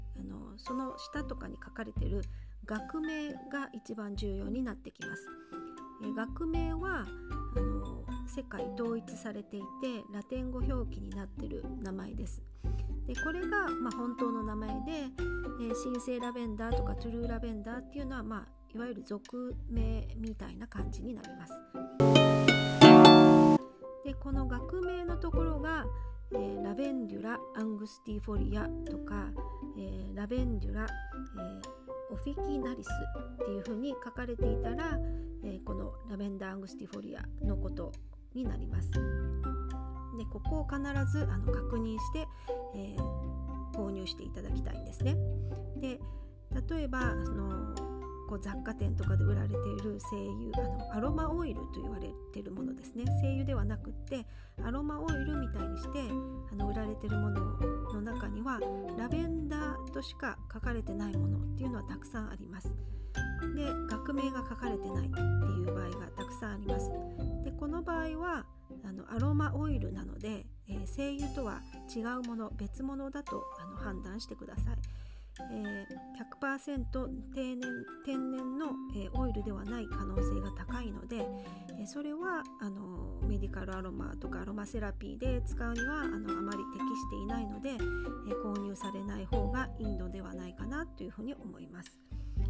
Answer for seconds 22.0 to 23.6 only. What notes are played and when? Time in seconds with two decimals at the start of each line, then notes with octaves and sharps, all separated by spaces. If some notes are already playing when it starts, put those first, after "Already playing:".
Already playing: C#3 F#3 A#3 A4
22.15 D#5
22.48 F#5
22.81 D#3 F#3 A#3 A5
23.05 A5